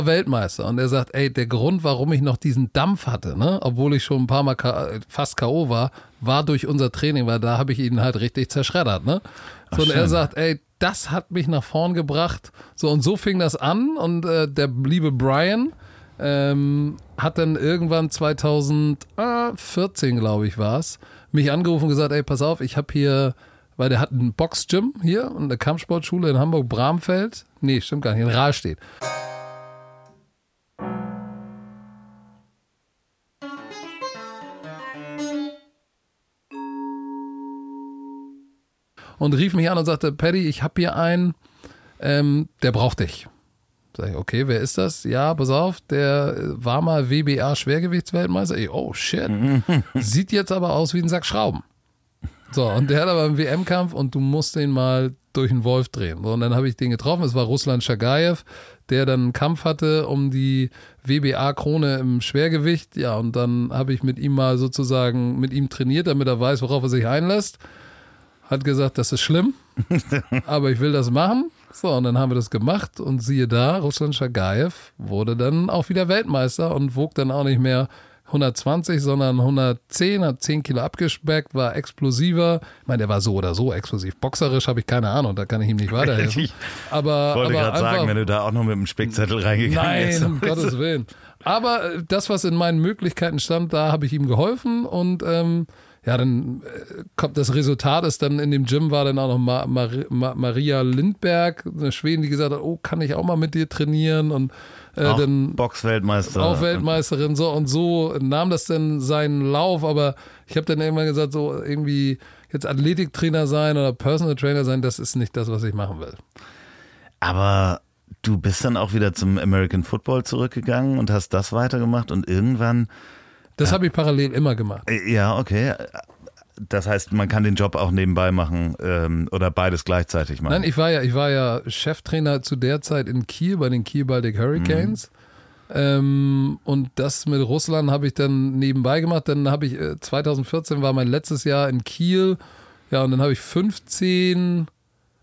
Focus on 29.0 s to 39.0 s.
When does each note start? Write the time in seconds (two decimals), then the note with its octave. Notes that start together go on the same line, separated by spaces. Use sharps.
29.01 C3 D#4 G4 C#5 D#5 F#5
30.79 B1 G#2 F#3
33.42 C#4
33.57 A2
33.71 G#4
33.83 E4
34.01 C5
34.14 A3
34.41 F#2
34.63 D#3
34.79 C4
34.94 D3
35.18 D4
35.31 C#4
36.51 C#4 G#4 A#5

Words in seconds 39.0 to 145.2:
und rief mich an und sagte, Paddy, ich habe hier einen, ähm, der braucht dich. Sag ich, okay, wer ist das? Ja, pass auf, der war mal WBA Schwergewichtsweltmeister. Ich, oh shit. Sieht jetzt aber aus wie ein Sack Schrauben. So, und der hat aber einen WM-Kampf und du musst den mal durch den Wolf drehen. So, und dann habe ich den getroffen. Es war Russland Schagayev, der dann einen Kampf hatte um die WBA-Krone im Schwergewicht. Ja, und dann habe ich mit ihm mal sozusagen mit ihm trainiert, damit er weiß, worauf er sich einlässt. Hat gesagt, das ist schlimm, aber ich will das machen. So, und dann haben wir das gemacht und siehe da, Ruslan Schagaev wurde dann auch wieder Weltmeister und wog dann auch nicht mehr 120, sondern 110, hat 10 Kilo abgespeckt, war explosiver. Ich meine, der war so oder so explosiv. Boxerisch habe ich keine Ahnung, da kann ich ihm nicht weiterhelfen. Aber, Ich wollte gerade sagen, wenn du da auch noch mit dem Spickzettel reingegangen Nein, bist. um Gottes Willen. Aber äh, das, was in meinen Möglichkeiten stand, da habe ich ihm geholfen und ähm, ja, dann äh, kommt das Resultat ist dann in dem Gym war dann auch noch Ma Ma Ma Maria Lindberg, eine Schwedin, die gesagt hat, oh, kann ich auch mal mit dir trainieren und äh, Auch dann Boxweltmeister. auch Weltmeisterin so und so nahm das dann seinen Lauf, aber ich habe dann irgendwann gesagt, so irgendwie jetzt Athletiktrainer sein oder Personal Trainer sein, das ist nicht das, was ich machen will. Aber du bist dann auch wieder zum American Football zurückgegangen und hast das weitergemacht und irgendwann, Das habe ich parallel immer gemacht. äh, ja, okay. Das heißt, man kann den Job auch nebenbei machen ähm, oder beides gleichzeitig machen. Nein, ich war ja, ich war ja Cheftrainer zu der Zeit in Kiel bei den Kiel Baltic Hurricanes. Ähm, und das mit Russland habe ich dann nebenbei gemacht. Dann habe ich, äh, 2014 war mein letztes Jahr in Kiel. Ja, und dann habe ich 15,